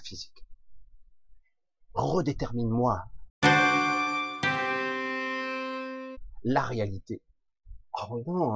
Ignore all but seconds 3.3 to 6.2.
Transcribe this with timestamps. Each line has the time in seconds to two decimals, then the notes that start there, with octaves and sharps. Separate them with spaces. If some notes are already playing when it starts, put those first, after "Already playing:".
3.43 D4 F#4 C5 D6
4.43 C4 G4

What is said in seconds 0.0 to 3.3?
physique. Redétermine-moi